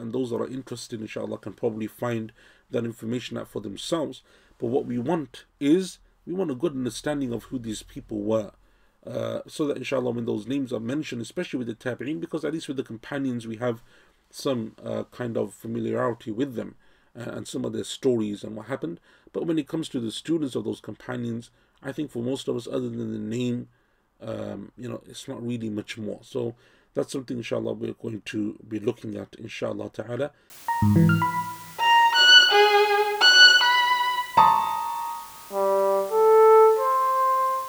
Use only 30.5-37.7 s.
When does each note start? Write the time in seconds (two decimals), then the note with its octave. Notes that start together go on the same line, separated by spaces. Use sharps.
30.68 A#5
30.82 G#2
30.96 E3
31.09 F6
31.22 B5
31.80 A#5
32.15 F#6
32.52 G#4
33.22 F#6
33.64 B5
34.37 A5 A#5 C6 C#6 D#6
35.52 G3
36.11 A4
36.79 C5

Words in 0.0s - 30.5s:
And those that are interested, inshallah, can probably find that information out for themselves. But what we want is we want a good understanding of who these people were. Uh, so that inshallah when those names are mentioned, especially with the tabi'in, because at least with the companions we have some uh, kind of familiarity with them uh, and some of their stories and what happened. But when it comes to the students of those companions, I think for most of us, other than the name, um, you know, it's not really much more. So that's something inshallah we're going to be looking at inshallah ta'ala